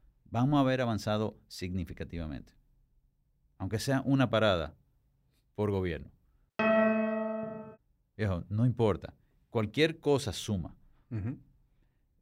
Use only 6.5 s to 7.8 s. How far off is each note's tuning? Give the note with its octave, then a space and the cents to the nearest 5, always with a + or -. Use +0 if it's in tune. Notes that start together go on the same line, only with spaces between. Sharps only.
A3 +0 D#5 +40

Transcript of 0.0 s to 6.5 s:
vamos a haber avanzado significativamente. Aunque sea una parada por gobierno.